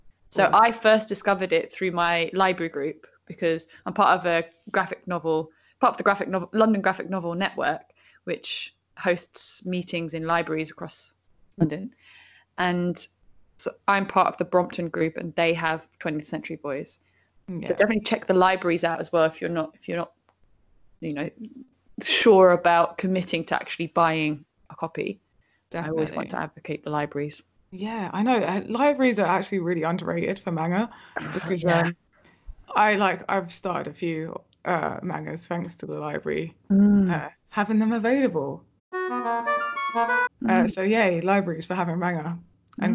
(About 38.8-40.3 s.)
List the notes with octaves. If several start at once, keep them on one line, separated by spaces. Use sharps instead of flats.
F#4
B3
A#3
D5
F6
C#6
A#3
B4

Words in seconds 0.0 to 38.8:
So oh. I first discovered it through my library group because I'm part of a graphic novel, part of the graphic novel London Graphic Novel Network, which hosts meetings in libraries across London, and so I'm part of the Brompton group, and they have 20th Century Boys. Yeah. So definitely check the libraries out as well if you're not if you're not, you know, sure about committing to actually buying a copy. Definitely. I always want to advocate the libraries. Yeah, I know. Uh, libraries are actually really underrated for manga because yeah. um, I like I've started a few uh, mangas thanks to the library mm. uh, having them available.